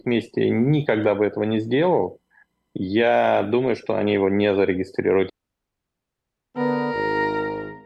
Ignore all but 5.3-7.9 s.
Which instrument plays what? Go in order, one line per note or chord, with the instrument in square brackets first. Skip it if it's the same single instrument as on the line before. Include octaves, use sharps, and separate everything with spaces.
[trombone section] D3 B3 [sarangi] A#4
[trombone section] G#1